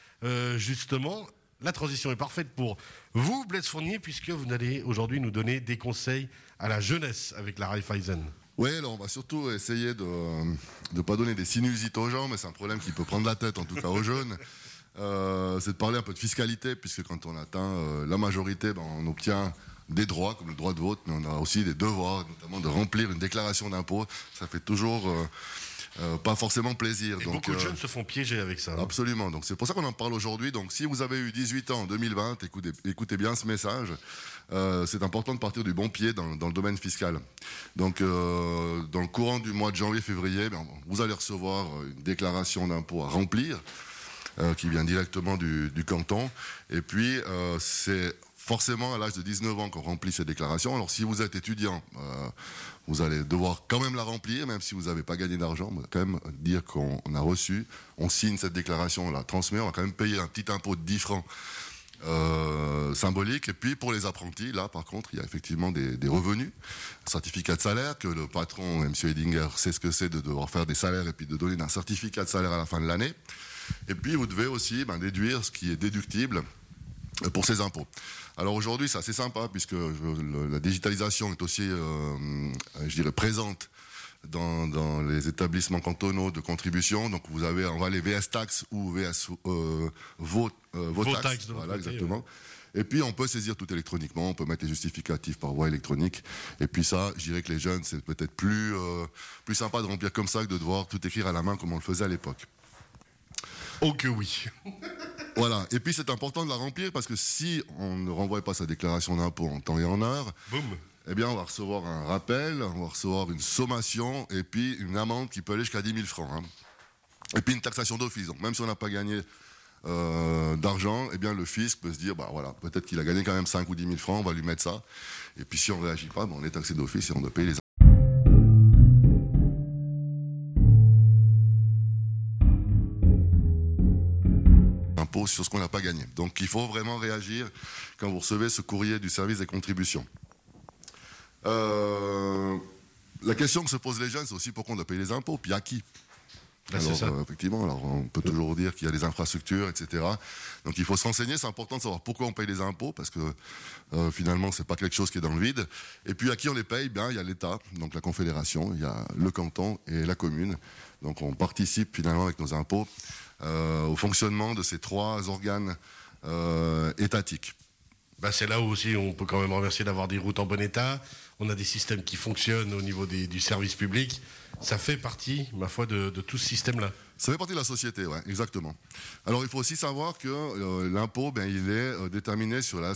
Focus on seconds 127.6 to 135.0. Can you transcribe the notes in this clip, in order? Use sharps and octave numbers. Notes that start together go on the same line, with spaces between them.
C3
A2
B2
C3
D3
A2
G#2
G#2
F2
E2
F2
F2
E2
F2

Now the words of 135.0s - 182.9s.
impôts sur ce qu'on n'a pas gagné. Donc il faut vraiment réagir quand vous recevez ce courrier du service des contributions. Euh, la question que se posent les jeunes, c'est aussi pourquoi on doit payer les impôts, puis à qui c'est alors, ça. euh, effectivement, alors on peut toujours dire qu'il y a des infrastructures, etc. Donc il faut se renseigner. C'est important de savoir pourquoi on paye les impôts, parce que euh, finalement c'est pas quelque chose qui est dans le vide. Et puis à qui on les paye? Bien, il y a l'État, donc la Confédération, il y a le canton et la commune. Donc on participe finalement avec nos impôts euh, au fonctionnement de ces trois organes euh, étatiques. Bah, c'est là où aussi on peut quand même remercier d'avoir des routes en bon état. On a des systèmes qui fonctionnent au niveau du service public. Ça fait partie, ma foi, de, tout ce système-là. Ça fait partie de la société, ouais, exactement. Alors il faut aussi savoir que euh, l'impôt, ben, il est euh, déterminé sur la